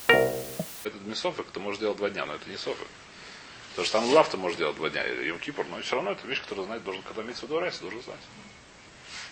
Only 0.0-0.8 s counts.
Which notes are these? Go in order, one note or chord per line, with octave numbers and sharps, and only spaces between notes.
C2 B2 A#4